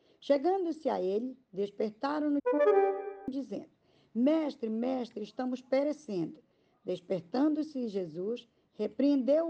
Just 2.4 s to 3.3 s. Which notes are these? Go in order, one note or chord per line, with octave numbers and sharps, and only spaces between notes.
B4
D4
D5
G#4
G4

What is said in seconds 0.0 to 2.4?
Chegando-se a ele, despertaram-no,